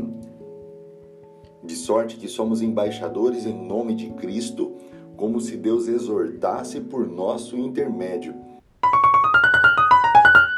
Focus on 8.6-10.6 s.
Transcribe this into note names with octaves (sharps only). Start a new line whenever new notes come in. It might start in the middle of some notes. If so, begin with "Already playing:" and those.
B5
C#6
C#6
C#6
D#6
F6
F#6
F#6
F6
D#6
B5
A#5
G#5
F#6
F6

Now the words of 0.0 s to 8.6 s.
De sorte que somos embaixadores em nome de Cristo, como se Deus exortasse por nosso intermédio.